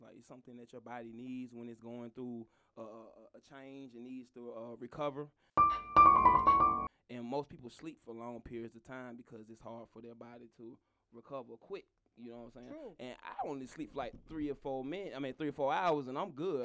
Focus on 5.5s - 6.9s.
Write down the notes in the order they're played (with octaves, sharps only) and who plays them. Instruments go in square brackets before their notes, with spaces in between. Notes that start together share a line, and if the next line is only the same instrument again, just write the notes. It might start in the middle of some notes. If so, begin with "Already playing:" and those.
[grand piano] D6
D6
C#6
C6
B5
C6
C#6
D6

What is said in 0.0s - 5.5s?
Like it's something that your body needs when it's going through uh, a- a change and needs to uh, recover.